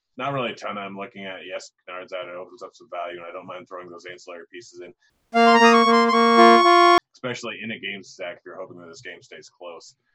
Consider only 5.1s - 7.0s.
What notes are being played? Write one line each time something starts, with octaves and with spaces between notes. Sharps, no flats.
A#3 F5
C6
A#5
A#3 D#6
C#6
A#3
C6
C6
A#3 C#6
F4
F4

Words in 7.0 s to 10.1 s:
especially in a game stack if you're hoping that this game stays close.